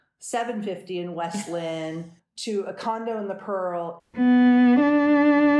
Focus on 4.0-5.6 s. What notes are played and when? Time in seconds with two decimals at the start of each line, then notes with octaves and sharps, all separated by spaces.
4.17 B3
4.82 D4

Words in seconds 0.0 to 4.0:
750 in West Linn to a condo in the Pearl.